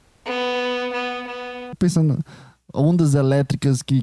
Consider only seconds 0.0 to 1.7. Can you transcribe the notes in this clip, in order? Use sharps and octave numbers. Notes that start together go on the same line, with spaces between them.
B3
B3
B3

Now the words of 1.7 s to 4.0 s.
pensando. Ondas elétricas que,